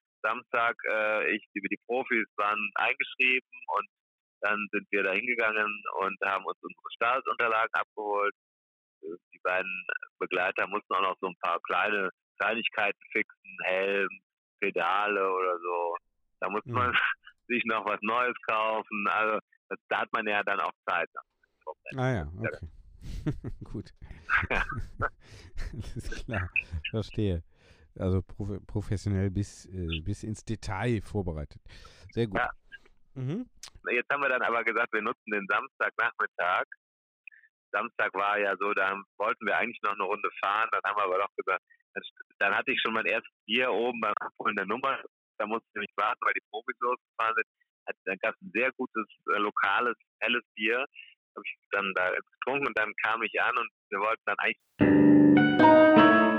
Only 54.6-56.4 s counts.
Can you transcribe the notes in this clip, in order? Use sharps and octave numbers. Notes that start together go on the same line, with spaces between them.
D2 G2
F#5
D#4 A#5
A3 E4 C#5